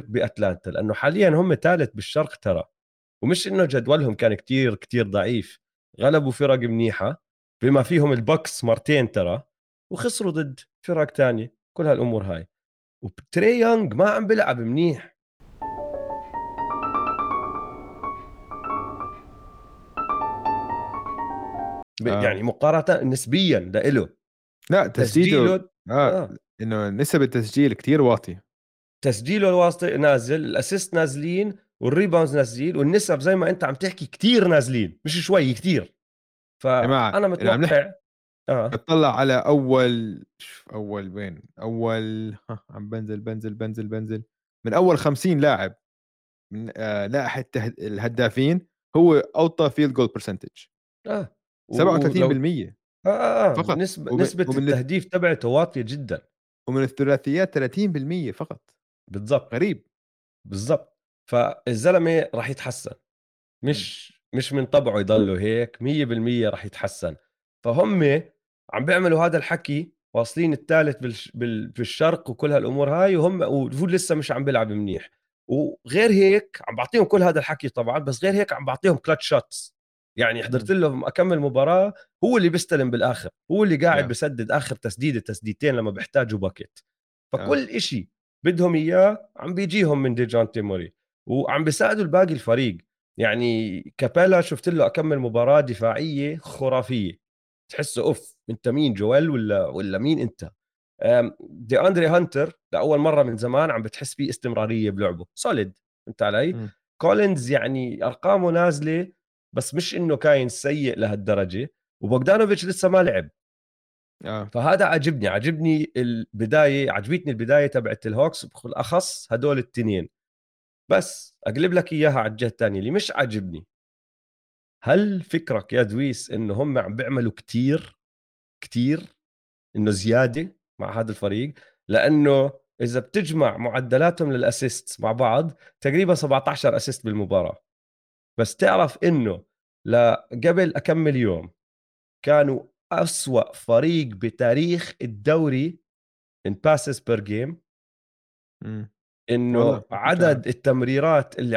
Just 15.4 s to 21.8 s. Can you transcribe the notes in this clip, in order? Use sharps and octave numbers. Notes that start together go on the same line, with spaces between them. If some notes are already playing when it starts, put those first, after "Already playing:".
A5
D5
C#5
A5
A#5
A#5
D6
E6
D6
E6
D6
C#6
D6
D6
C#6
D6
E6
C#6
D6
D6
D6
E6
D6
A5
A5
A#5
C#6
C#6
A#5
G5
A5
F5
G5